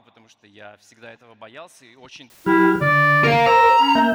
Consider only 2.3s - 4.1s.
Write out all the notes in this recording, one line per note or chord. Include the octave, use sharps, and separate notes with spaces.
F#3 E4 G4 F6
D3 D5
A#4 F5
A#4 C5 A#5 E6
C#4 B5
A#3 E5 G6